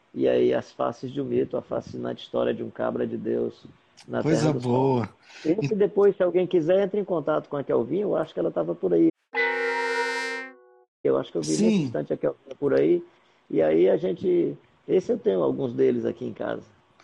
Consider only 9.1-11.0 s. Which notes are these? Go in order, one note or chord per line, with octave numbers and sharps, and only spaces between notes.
C4 F#4 A#4 B4 G#5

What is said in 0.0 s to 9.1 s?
E aí As Faces de um Mito, a fascinante história de um cabra de Deus na Coisa boa. Esse depois, se alguém quiser, entre em contato com a Kelvinha. Eu acho que ela estava por aí.